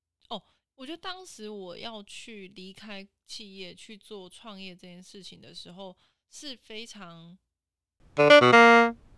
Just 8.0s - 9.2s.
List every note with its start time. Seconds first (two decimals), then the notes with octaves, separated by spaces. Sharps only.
8.18 D3
8.30 D4
8.41 B2
8.53 A#3